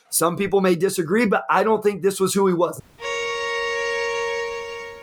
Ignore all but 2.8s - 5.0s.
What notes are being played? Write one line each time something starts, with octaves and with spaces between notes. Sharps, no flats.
A#4 C#5